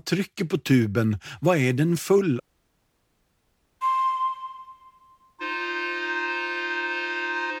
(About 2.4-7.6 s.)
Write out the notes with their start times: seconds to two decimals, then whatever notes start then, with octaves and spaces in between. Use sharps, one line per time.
3.82 C6
5.40 D#4 F4 C5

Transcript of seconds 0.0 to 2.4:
trycker på tuben, vad är den full